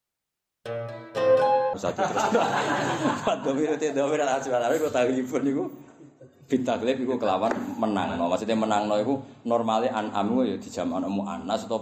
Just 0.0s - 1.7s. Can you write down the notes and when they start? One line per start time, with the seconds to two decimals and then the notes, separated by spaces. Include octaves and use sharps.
0.66 A#2
0.89 E4
1.15 A2 F3 C4 C5
1.37 C5 F#5 G#5